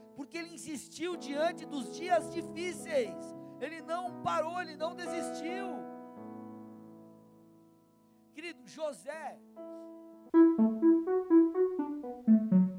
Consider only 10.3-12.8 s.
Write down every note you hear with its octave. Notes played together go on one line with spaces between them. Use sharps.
E4
A3
E4
F#4
E4
F#4
D4
B3
A3
F#3